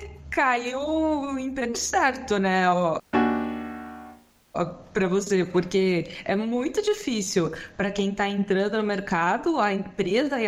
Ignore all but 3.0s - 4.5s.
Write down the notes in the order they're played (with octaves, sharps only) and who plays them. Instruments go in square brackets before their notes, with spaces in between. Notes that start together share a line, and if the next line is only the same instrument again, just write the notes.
[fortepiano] D#2 D4 F#4 G#5